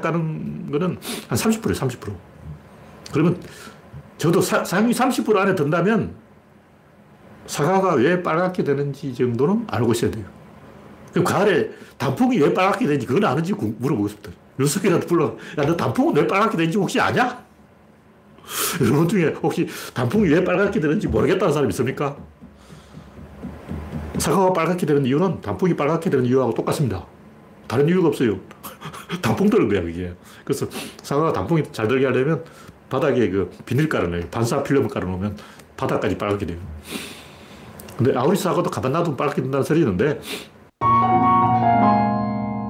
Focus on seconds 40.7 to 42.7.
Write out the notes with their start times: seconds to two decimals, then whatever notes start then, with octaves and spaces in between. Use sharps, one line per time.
40.81 A#2 A#5 C#6
41.02 F#5 A#5
41.12 F3 C4
41.22 A#5 C#6
41.42 A#2 F#5 A#5
41.62 F5 G#5
41.73 G#3 C4
41.82 G#5 C6